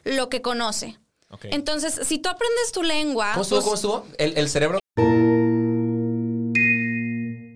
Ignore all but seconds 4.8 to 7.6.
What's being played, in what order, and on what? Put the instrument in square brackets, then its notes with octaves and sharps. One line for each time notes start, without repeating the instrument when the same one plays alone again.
[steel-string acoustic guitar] A#2 A#4 A5 [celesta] E4
[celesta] A#6 C7 D#7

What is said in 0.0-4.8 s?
lo que conoce. Entonces, si tú aprendes tu lengua. ¿Cómo estuvo? Pues, ¿Cómo estuvo? ¿El, cerebro?